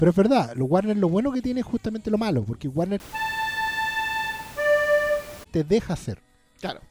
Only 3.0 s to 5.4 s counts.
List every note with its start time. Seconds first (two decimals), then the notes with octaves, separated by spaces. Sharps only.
3.13 A5
4.57 D5